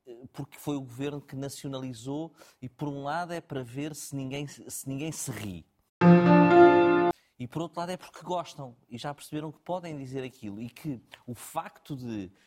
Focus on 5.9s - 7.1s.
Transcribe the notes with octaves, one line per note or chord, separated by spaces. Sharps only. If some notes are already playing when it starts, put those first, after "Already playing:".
F3
D4
F4